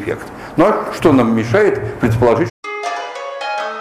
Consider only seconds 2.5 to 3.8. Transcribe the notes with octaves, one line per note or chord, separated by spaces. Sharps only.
G#4
G#4 A#4 D5 F5
B4
C#5
D#5 G#5 F6
A3 D#6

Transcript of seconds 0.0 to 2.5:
эффект. Ну а что нам мешает предположить,